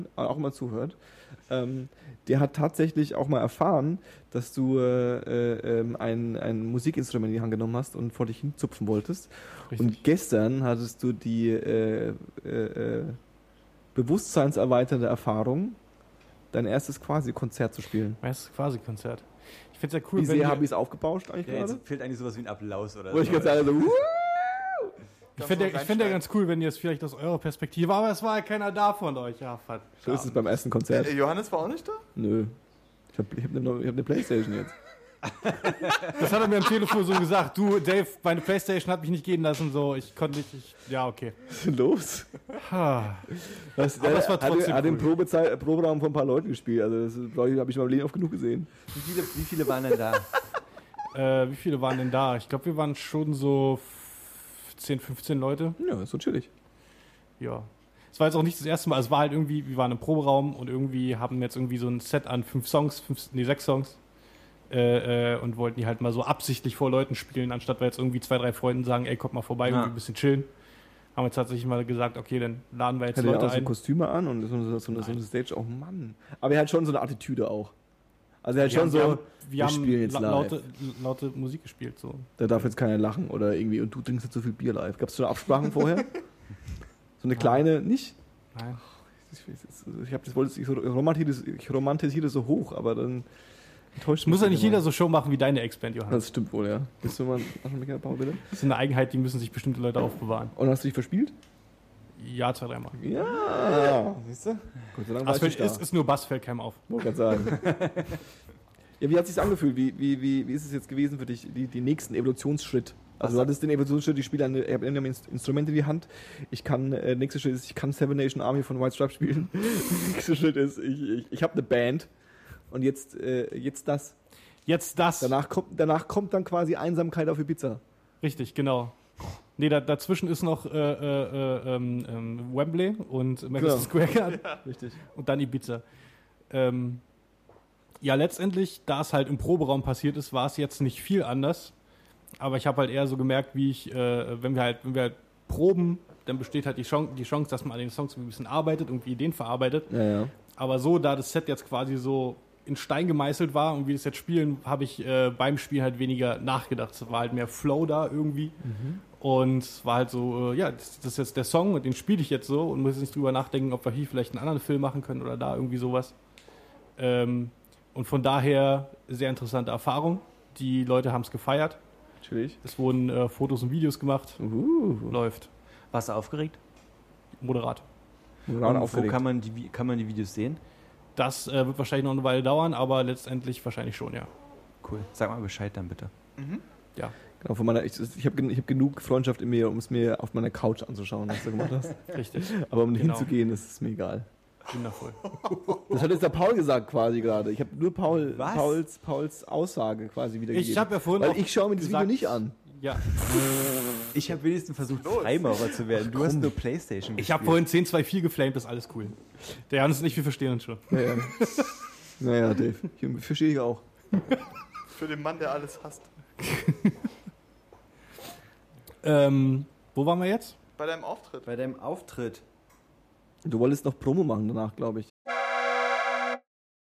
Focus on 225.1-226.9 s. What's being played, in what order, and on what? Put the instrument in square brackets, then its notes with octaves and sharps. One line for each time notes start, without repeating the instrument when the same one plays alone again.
[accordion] B3 C#5 E5 F5 G5